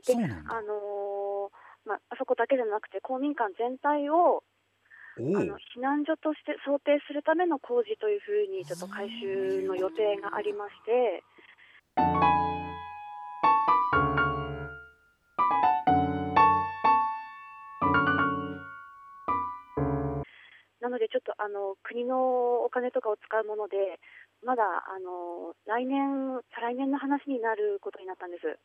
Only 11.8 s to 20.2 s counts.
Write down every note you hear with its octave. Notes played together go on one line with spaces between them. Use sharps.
F2 D3 F#5 A5
C#6
G#5 B5
A5 C#6
B5 D6
D2 C#3 C#6 F6
C#6 F6
B5 D6
G#5 B5
F#5 A5
F#2 D3 F#5
A5 C#6
A5 C#6
F#2 D3 B5 D6
C#6 F6
D6 F#6
C#6 F6
B5 D6
D2 C#3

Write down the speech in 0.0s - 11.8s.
で、そうなんだ。あのーまあ、あそこだけじゃなくて公民館全体をあの避難所として想定するための工事というふうにちょっと回収の予定がありまして、